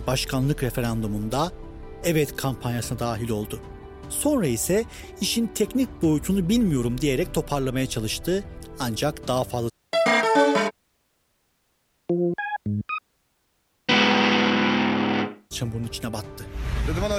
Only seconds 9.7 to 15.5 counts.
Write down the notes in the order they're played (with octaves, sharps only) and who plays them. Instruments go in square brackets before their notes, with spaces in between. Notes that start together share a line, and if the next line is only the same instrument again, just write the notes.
[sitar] E5
A3
A4
C#4
G3
[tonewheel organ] F3
G#5
G#2
D#6
[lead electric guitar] G#2 B3